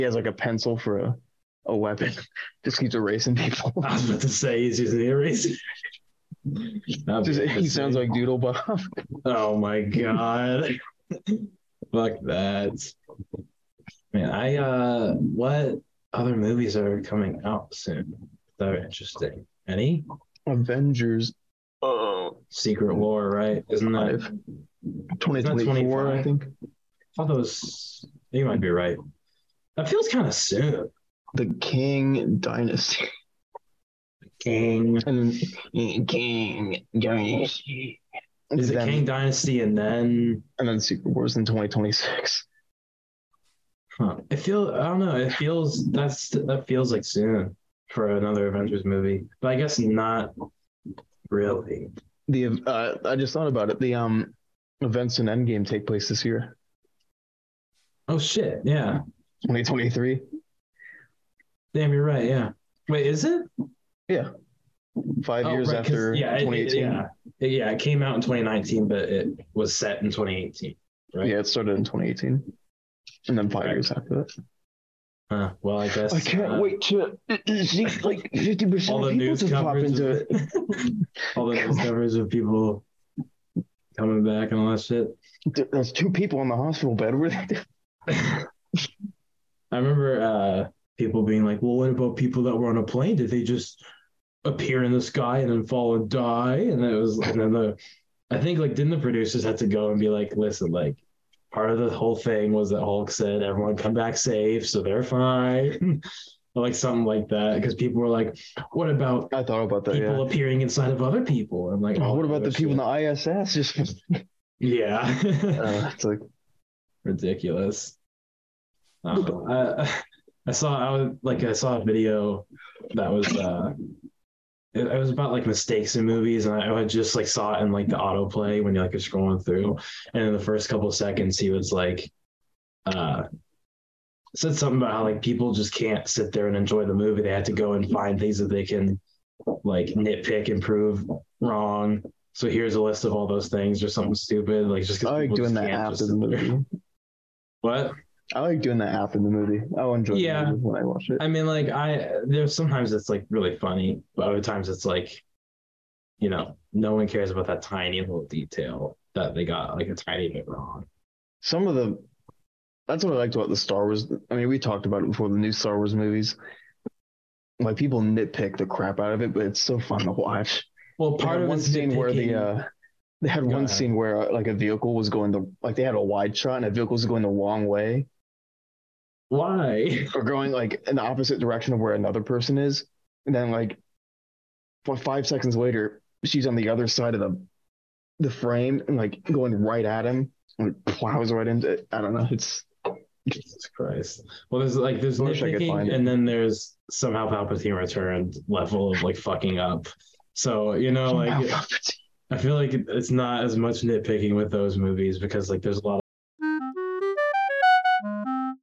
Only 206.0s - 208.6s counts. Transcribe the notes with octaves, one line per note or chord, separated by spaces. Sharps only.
D#4
C4
F#4
G4
D5
G5
C#5
F#5
F#5
G#3
C4